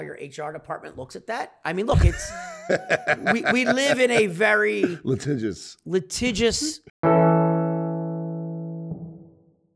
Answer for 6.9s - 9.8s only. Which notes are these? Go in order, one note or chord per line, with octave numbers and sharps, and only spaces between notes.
E3 C#4 A4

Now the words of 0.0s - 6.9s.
your HR department looks at that, I mean, look, it's we, we live in a very litigious. litigious